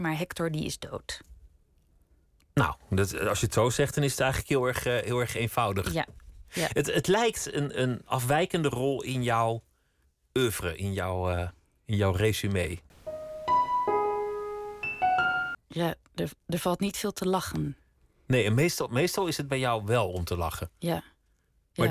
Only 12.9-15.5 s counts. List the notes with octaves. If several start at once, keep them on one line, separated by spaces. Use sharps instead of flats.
D#5
B5
G#4
E7
F#5
F6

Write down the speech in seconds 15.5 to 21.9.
Ja, er, er valt niet veel te lachen. Nee, en meestal, meestal is het bij jou wel om te lachen. Ja. Maar ja.